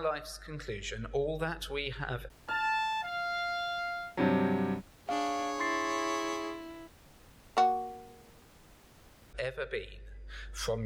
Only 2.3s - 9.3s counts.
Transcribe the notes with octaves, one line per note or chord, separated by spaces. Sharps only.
A5 F6
F5
G2 C3 F#3
D4 G#4 C#5 F5
E4 C6 A6 C7
A#3 F#4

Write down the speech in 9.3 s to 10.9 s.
ever been, from